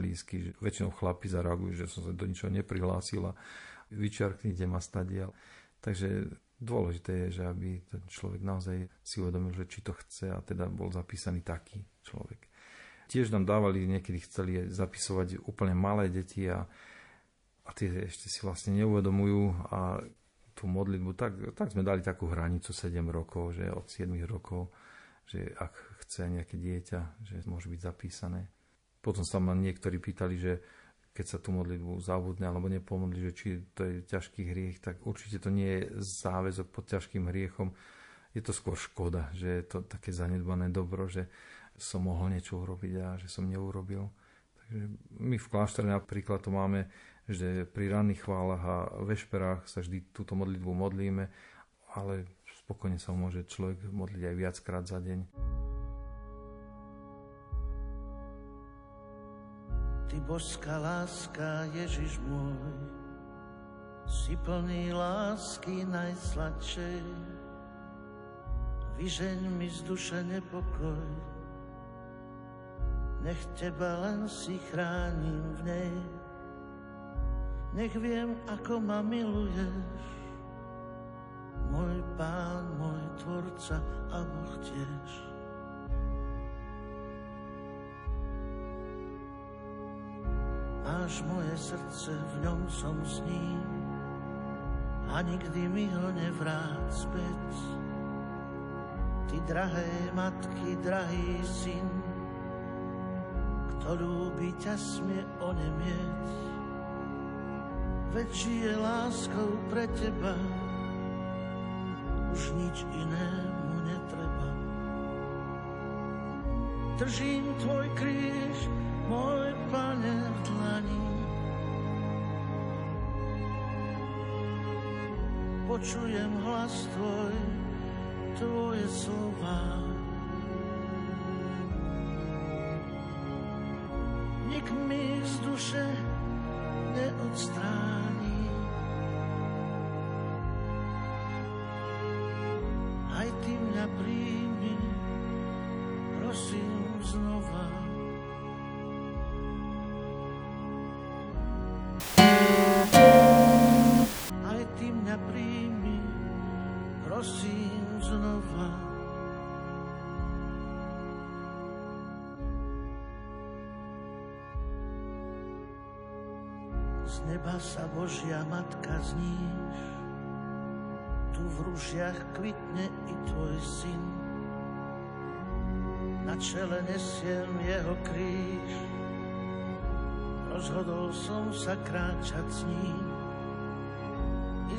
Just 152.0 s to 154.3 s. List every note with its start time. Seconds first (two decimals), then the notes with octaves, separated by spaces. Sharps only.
152.18 G3 G#3 F#4 G#4 F#5
152.93 D2 A#3 C4